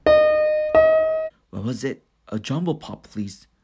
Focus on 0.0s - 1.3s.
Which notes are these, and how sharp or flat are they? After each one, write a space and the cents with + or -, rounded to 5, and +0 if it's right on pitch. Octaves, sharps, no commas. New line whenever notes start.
D#5 -30
D#5 +30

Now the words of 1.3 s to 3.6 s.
what was it? A jumbo pop please.